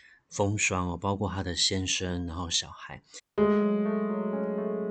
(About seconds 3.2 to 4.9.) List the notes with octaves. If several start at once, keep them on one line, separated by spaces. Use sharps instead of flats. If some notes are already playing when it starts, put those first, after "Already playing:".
G#3 A3
F#3
A3
F#3
C#4
A3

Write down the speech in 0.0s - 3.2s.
风霜哦，包括她的先生，然后小孩。